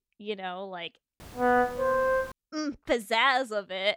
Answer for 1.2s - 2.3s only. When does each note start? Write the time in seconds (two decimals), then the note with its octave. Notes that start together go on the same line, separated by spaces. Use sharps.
1.36 B3
1.79 C5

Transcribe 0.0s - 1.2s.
you know like